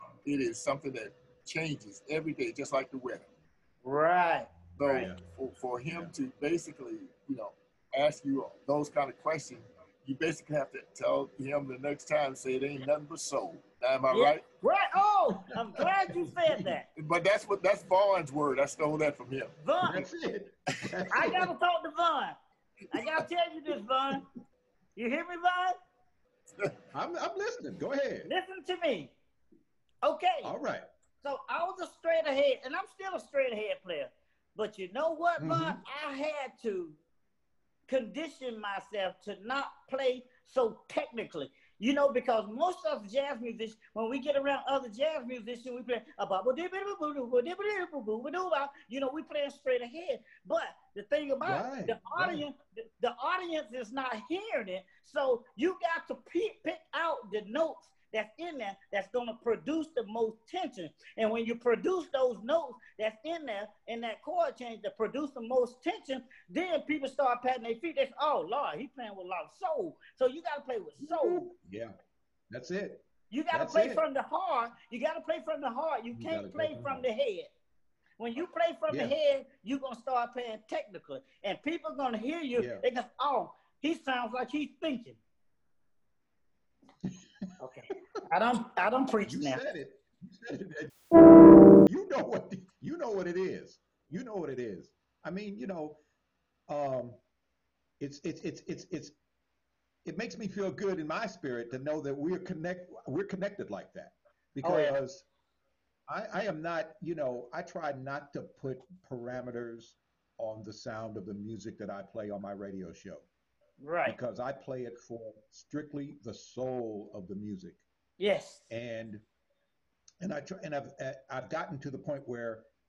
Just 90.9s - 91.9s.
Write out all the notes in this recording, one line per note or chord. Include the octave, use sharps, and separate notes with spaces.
A1 G2 D#3 G3 E4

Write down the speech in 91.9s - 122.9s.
You know what you know what it is. You know what it is. I mean, you know, um, it's it's it's it's it's it makes me feel good in my spirit to know that we're connect we're connected like that because oh, yeah. I, I am not you know I try not to put parameters on the sound of the music that I play on my radio show. Right. Because I play it for strictly the soul of the music. Yes. And and I try, and I've I've gotten to the point where